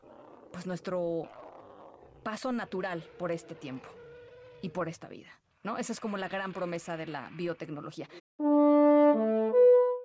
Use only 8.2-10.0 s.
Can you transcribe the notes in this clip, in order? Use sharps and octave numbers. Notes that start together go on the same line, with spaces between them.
D4
A3
B4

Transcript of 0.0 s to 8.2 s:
pues nuestro paso natural por este tiempo y por esta vida. ¿No? Esa es como la gran promesa de la biotecnología.